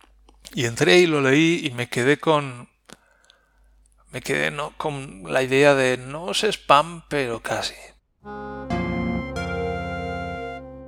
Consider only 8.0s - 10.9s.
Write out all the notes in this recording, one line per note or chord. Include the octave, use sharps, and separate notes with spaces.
C#2 G#3 C4
B1 F#2 F3 A#3 C6
F2 A#4 F5